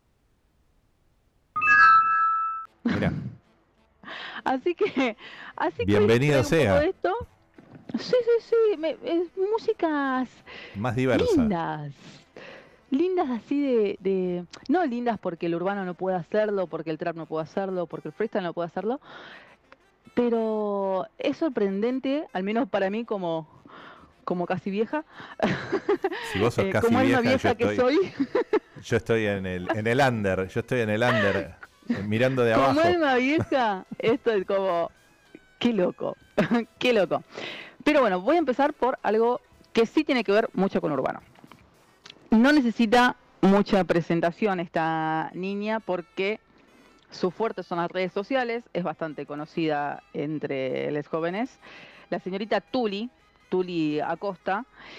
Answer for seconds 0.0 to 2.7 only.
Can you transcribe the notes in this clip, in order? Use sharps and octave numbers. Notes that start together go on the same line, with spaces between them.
D#6
E7
G#6
G6
E6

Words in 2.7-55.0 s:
Mira, Así que, así que traigo un sea. esto. Sí, sí, sí, me- es músicas más diversa. lindas. Lindas así de, de- No lindas porque el urbano no puede hacerlo, porque el trap no puede hacerlo, porque el freestyle no puede hacerlo. Pero es sorprendente, al menos para mí como, como casi vieja, Si vos sos eh, casi como vieja, vieja yo que estoy, soy, yo estoy en el, en el under, yo estoy en el under, eh, mirando de abajo. como alma vieja, esto es como... Qué loco, qué loco. Pero bueno, voy a empezar por algo que sí tiene que ver mucho con urbano. No necesita mucha presentación esta niña porque su fuerte son las redes sociales, es bastante conocida entre los jóvenes. La señorita Tuli, Tuli Acosta,